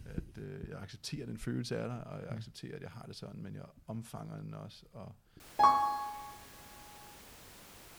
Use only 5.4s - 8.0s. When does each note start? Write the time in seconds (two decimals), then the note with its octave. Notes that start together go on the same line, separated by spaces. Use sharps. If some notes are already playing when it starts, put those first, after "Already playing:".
5.59 G#5 C#6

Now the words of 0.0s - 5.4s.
at øh, jeg accepterer den følelse af dig, og jeg Mm. accepterer, at jeg har det sådan, men jeg omfanger den også, og